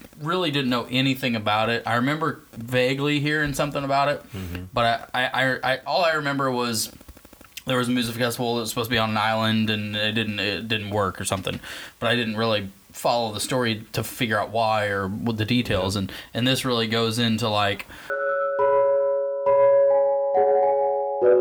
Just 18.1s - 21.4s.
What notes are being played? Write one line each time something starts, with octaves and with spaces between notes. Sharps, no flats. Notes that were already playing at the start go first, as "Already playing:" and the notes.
Already playing: G#4 C#5 E6 F#6
E6
G#4 C#5 B5
G#4 C#5 B5
G#5
G#4 C#5 F#5
G#5
F#4 B4 D5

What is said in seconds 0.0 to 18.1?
really didn't know anything about it. I remember vaguely hearing something about it, but I, I, I, all I remember was there was a music festival that was supposed to be on an island and it didn't it didn't work or something. But I didn't really follow the story to figure out why or what the details and and this really goes into like